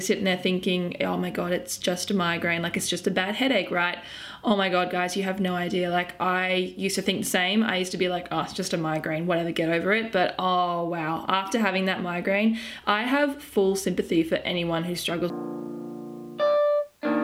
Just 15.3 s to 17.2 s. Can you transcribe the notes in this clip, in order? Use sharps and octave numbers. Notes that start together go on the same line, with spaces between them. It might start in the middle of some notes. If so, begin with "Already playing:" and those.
Already playing: D3 F3 A#3
D5
D#3 A#3 D4